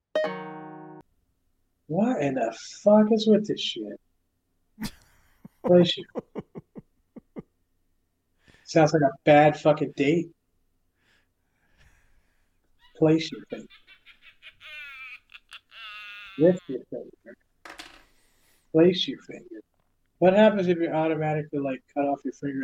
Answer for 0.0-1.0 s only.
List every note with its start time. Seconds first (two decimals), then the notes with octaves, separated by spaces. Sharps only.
0.15 D#5
0.24 D#3 F#3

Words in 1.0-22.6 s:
What in the fuck is with this shit? Place your. Finger. Sounds like a bad fucking date. Place your finger. Lift your finger. Place your finger. What happens if you're automatically like cut off your finger